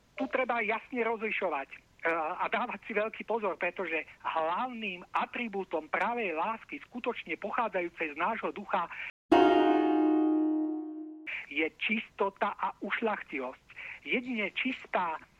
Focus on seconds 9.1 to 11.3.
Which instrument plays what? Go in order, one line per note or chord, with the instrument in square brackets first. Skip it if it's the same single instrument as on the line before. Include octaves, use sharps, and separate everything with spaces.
[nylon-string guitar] D#4 F4 F#4 G#4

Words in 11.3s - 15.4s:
je čistota a ušlachtilosť. Jedine čistá